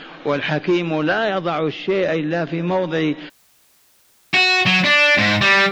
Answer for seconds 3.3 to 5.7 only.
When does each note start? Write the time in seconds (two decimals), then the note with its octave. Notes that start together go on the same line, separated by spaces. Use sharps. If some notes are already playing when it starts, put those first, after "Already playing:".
4.34 F#4
4.67 F#3
4.85 D4
5.18 G#2
5.42 G3